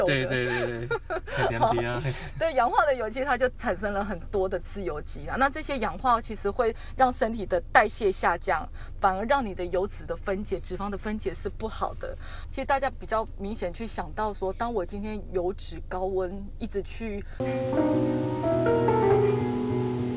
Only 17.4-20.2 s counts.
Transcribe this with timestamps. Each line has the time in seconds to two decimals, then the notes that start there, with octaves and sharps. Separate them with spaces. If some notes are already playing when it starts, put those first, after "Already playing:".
Already playing: B2 C4
17.63 B2
17.73 D4
17.77 D#4
17.92 B2
18.22 B2
18.43 E4
18.51 B2
18.66 A#4
18.80 B2
18.88 A4
19.02 G4
19.10 B2 G#4
19.41 B2
19.70 B2
19.99 B2